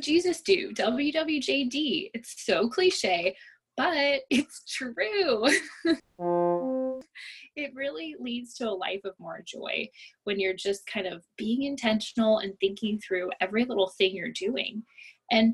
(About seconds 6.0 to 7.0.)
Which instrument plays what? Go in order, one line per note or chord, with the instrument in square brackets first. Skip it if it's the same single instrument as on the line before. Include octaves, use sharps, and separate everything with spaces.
[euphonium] F3
C4